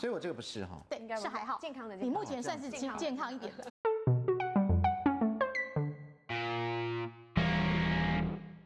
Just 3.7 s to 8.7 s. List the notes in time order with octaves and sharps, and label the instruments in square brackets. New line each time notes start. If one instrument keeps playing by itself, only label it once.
[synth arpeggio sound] A4
B2
F#4
F#5
G3
F2
F#5
C#4
A3
C5
B6
D3
[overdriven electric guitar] A#2
[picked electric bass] D#1 E3 G3 [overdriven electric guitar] A#3 C#4